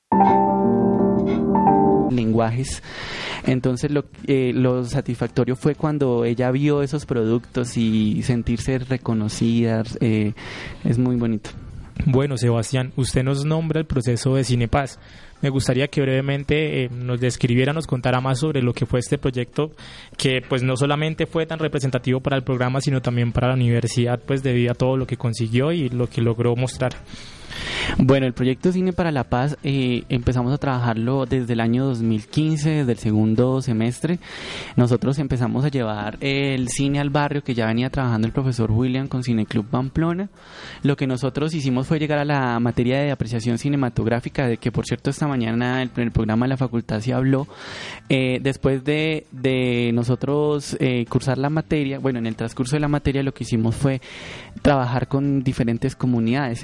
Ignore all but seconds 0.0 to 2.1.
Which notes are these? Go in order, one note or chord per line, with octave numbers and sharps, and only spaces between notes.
C2 A5
G5
C2 A5
G3
A#2
C2
C2
D#2
D#2
G3
A5
D3 G5
D#2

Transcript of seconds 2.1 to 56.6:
lenguajes. Entonces lo, eh, lo satisfactorio fue cuando ella vio esos productos y sentirse reconocida eh, es muy bonito. Bueno, Sebastián, usted nos nombra el proceso de Cinepaz. Me gustaría que brevemente eh, nos describiera, nos contara más sobre lo que fue este proyecto, que pues no solamente fue tan representativo para el programa, sino también para la universidad, pues debido a todo lo que consiguió y lo que logró mostrar. Bueno, el proyecto Cine para la Paz eh, empezamos a trabajarlo desde el año 2015, desde el segundo semestre. Nosotros empezamos a llevar el cine al barrio que ya venía trabajando el profesor William con Cine Club Pamplona. Lo que nosotros hicimos fue llegar a la materia de apreciación cinematográfica, de que por cierto esta mañana el, el programa de la facultad se habló. Eh, después de, de nosotros eh, cursar la materia, bueno, en el transcurso de la materia lo que hicimos fue trabajar con diferentes comunidades.